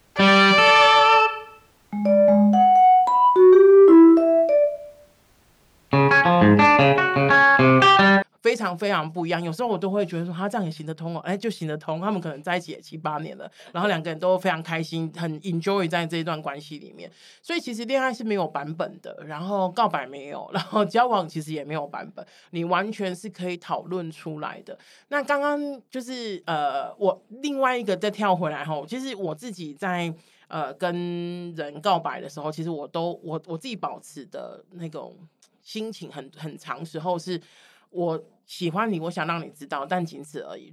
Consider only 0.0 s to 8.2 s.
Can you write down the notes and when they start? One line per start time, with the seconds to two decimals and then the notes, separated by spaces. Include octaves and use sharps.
0.20 G3 D5
0.58 A4
1.93 G#3
2.05 D5
2.28 G#3
2.53 F#5
2.76 F#5
3.07 B5
3.36 F#4
3.53 G4
3.88 E4
4.17 E5
4.49 D5
5.93 C#3
6.11 C#4
6.25 F3
6.41 G#2
6.59 D4
6.79 C#3
6.98 F#4
7.16 C#3
7.30 C#4
7.59 C3
7.82 G4
7.99 G3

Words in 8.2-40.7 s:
非常非常不一样，有时候我都会觉得说他这样也行得通哦，哎，就行得通。他们可能在一起也七八年了，然后两个人都非常开心，很 enjoy 在这一段关系里面。所以其实恋爱是没有版本的，然后告白没有， 然后交往其实也没有版本，你完全是可以讨论出来的。那刚刚就是呃，我另外一个再跳回来哈，其实我自己在呃跟人告白的时候，其实我都我我自己保持的那种心情很很长时候是我。喜欢你，我想让你知道，但仅此而已。